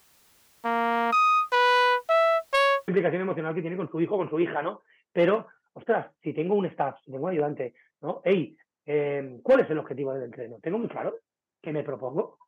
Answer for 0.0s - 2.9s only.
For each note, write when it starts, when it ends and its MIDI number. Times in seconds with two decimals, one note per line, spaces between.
0.65 1.08 58
1.12 1.43 87
1.53 1.96 71
2.09 2.38 76
2.53 2.76 73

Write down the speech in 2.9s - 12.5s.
implicación emocional que tiene con su hijo o con su hija, ¿no? Pero, ostras, si tengo un staff, si tengo un ayudante, ¿no? Hey, eh, ¿Cuál es el objetivo del entreno? Tengo muy claro que me propongo